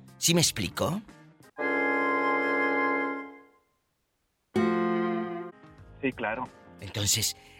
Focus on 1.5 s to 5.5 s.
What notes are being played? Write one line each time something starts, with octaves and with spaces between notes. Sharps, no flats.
C#2 D3 C#4 G#5 C6
F3 A3 F#4